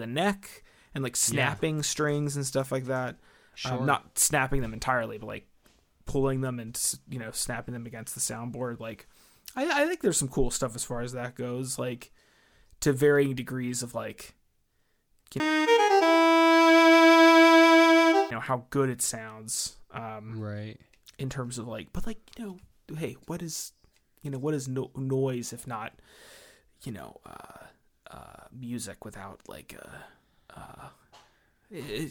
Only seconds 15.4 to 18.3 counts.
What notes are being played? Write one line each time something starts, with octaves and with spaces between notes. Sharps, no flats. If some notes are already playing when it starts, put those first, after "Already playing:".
Already playing: D#4
A#4
G#4
G4
E4
G4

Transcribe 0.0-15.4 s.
the neck and like Yeah. snapping strings and stuff like that. Sure. Um, not snapping them entirely, but like pulling them and you know snapping them against the soundboard. Like, I, I think there's some cool stuff as far as that goes. Like to varying degrees of like, you